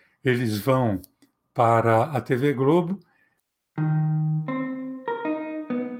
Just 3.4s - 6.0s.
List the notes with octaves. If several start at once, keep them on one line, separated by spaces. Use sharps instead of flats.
D#3
C4
A#4
D#4
B3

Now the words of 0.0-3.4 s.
eles vão para a TV Globo